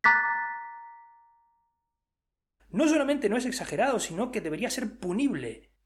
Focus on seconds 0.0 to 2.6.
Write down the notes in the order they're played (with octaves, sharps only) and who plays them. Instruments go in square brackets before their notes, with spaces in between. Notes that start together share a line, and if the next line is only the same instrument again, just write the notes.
[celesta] A#5 D6 F#6 A6 B6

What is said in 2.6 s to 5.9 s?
No solamente no es exagerado, sino que debería ser punible.